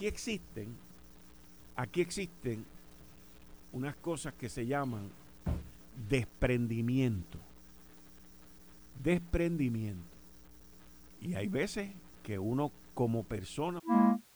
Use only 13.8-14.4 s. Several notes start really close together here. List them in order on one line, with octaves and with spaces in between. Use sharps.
E4 A#3 G#3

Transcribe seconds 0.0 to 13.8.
existen, aquí existen unas cosas que se llaman desprendimiento. Desprendimiento. Y hay veces que uno como persona